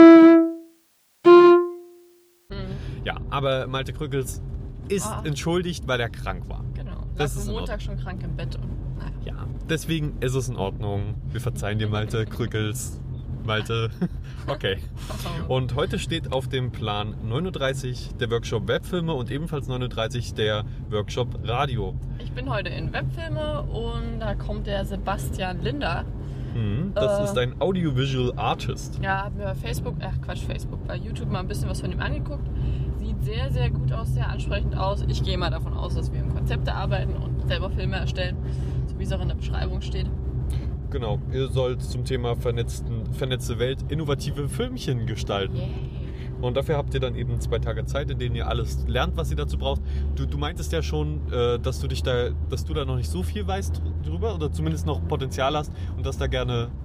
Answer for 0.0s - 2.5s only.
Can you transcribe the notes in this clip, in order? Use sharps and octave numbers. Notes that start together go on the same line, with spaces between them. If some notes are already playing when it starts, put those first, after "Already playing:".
Already playing: E4
F4